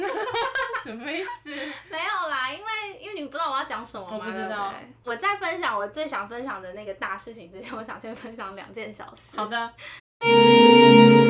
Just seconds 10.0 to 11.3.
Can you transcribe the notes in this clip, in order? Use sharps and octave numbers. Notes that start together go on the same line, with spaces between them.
C#3 A3 B3 A#4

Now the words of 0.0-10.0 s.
什么意思？没有啦，因为因为你不知道我要讲什么吗？我不知道。我在分享我最想分享的那个大事情之前，我想先分享两件小事。好的，